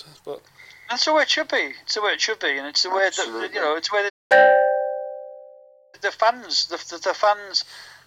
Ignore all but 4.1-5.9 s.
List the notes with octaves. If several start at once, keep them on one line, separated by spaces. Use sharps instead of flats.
C5 D5 G5 G6 A6 A#6